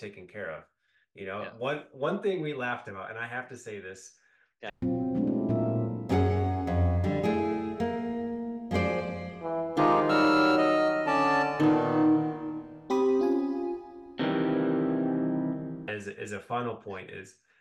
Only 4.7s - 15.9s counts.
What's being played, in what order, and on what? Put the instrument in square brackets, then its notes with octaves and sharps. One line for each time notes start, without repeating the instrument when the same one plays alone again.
[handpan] B2 F#3 C4 F4
F#3 G#3 A3 C#4 D4
E4
A#2 F#3 F4 A#4 E5
[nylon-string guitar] F#2 C4 C#4 G4 G#4 F#5
F2
D3 G3
A3 E4 G#4
A#3
F3 G#3 F#4 C5 D5
[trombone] E3
[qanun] D#3 F4 G#4 [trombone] F3 [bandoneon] G#3 D#4 G4
[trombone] F#3 [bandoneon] G3 E6 F6 [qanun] F#4
[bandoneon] D#5
[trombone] D3 [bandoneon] C#4 D5 A5
[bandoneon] A#2 [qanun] D#3 D#4 [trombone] B3
[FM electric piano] C4 G4 C5 B5 D#6
C#4 F4 G#5
[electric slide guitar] C3 D#3 E3 G3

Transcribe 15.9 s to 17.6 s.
as as a final point is,